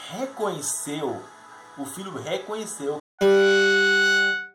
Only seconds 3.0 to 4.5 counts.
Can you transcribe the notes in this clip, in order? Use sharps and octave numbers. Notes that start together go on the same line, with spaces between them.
G3 F#5